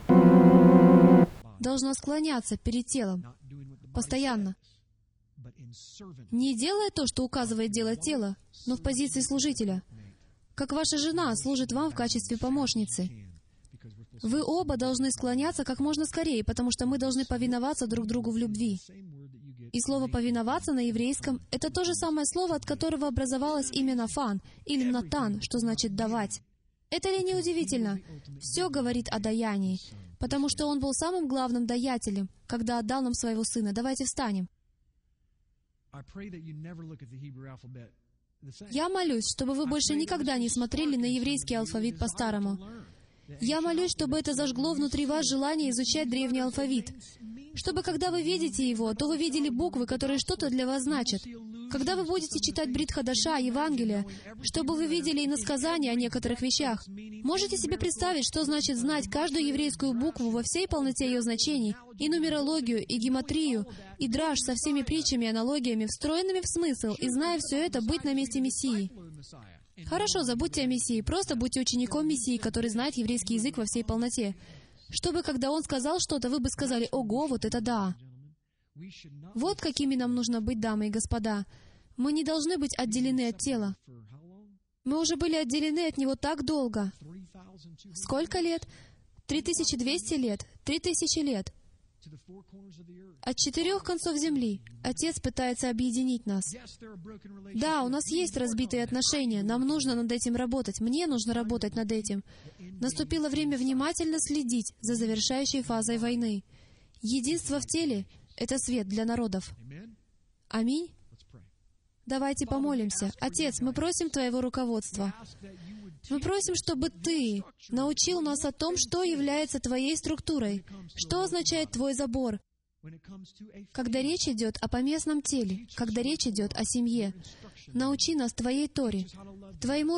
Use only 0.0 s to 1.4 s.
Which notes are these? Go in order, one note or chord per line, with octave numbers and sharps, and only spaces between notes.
F3 F#3 B3 C4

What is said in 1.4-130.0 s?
должна склоняться перед телом постоянно. Не делая то, что указывает делать тело, но в позиции служителя. Как ваша жена служит вам в качестве помощницы. Вы оба должны склоняться как можно скорее, потому что мы должны повиноваться друг другу в любви. И слово «повиноваться» на еврейском— это то же самое слово, от которого образовалось имя Нафан, или Натан, что значит «давать». Это ли не удивительно? Все говорит о даянии, потому что он был самым главным даятелем, когда отдал нам своего сына. Давайте встанем. Я молюсь, чтобы вы больше никогда не смотрели на еврейский алфавит по-старому. Я молюсь, чтобы это зажгло внутри вас желание изучать древний алфавит, чтобы когда вы видите его, то вы видели буквы, которые что-то для вас значат. Когда вы будете читать Брит Хадаша, Евангелие, чтобы вы видели и насказания о некоторых вещах. Можете себе представить, что значит знать каждую еврейскую букву во всей полноте ее значений, и нумерологию, и гематрию, и драж со всеми притчами и аналогиями, встроенными в смысл, и зная все это, быть на месте Мессии. Хорошо, забудьте о Мессии, просто будьте учеником Мессии, который знает еврейский язык во всей полноте. Чтобы, когда Он сказал что-то, вы бы сказали, «Ого, вот это да!» Вот какими нам нужно быть, дамы и господа. Мы не должны быть отделены от тела. Мы уже были отделены от него так долго. Сколько лет? 3200 лет, 3000 лет. От четырех концов земли Отец пытается объединить нас. Да, у нас есть разбитые отношения, нам нужно над этим работать, мне нужно работать над этим. Наступило время внимательно следить за завершающей фазой войны. Единство в теле— это свет для народов. Аминь. Давайте помолимся. Отец, мы просим Твоего руководства. Мы просим, чтобы Ты научил нас о том, что является Твоей структурой, что означает Твой забор, когда речь идет о поместном теле, когда речь идет о семье. Научи нас Твоей Торе, Твоему